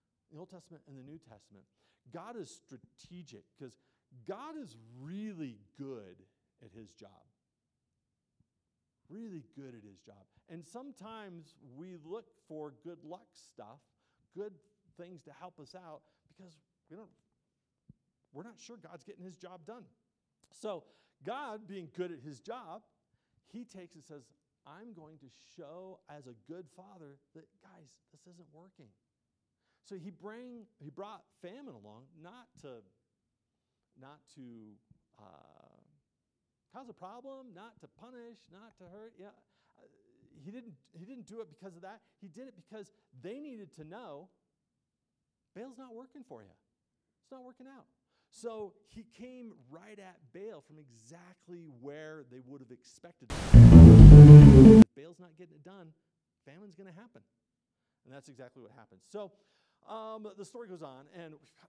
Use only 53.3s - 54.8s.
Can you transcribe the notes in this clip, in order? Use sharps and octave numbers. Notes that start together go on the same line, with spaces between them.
A#1
E2
A2
G1
D3
D3
C#2
C3
A3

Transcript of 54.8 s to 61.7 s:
If Baal's not getting it done, famine's going to happen. And that's exactly what happens. So um, the story goes on, and